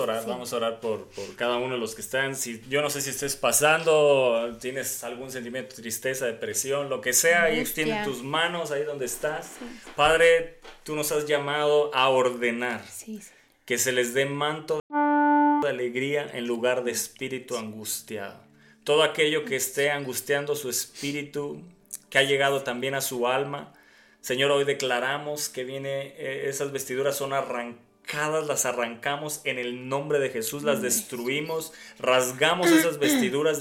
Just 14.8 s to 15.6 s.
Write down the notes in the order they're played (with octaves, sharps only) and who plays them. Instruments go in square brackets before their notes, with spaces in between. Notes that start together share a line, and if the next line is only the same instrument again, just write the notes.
[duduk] D4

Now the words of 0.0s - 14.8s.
orar, vamos a orar por, cada uno de los que están. Si, yo no sé si estés pasando, tienes algún sentimiento de tristeza, depresión, lo que sea, ahí extiende tus manos, ahí donde estás. Padre, tú nos has llamado a ordenar. Que se les dé manto